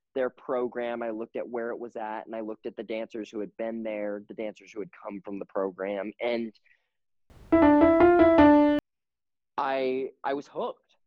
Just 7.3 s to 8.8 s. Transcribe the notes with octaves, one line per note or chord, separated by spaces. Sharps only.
E4
D4
E4
F4
E4
D4